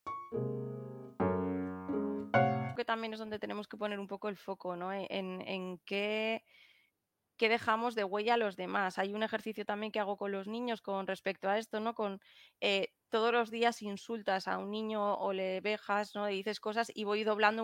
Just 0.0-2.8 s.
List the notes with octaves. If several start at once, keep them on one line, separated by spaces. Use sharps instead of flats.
C#6
C3 G#3 A#3
F#2 C#4 A4 C#5
G#3 C#4
A2 C3 C#5 F5 F#5